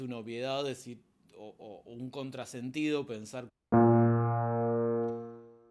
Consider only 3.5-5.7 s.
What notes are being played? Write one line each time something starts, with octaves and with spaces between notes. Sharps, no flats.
A#2 A#3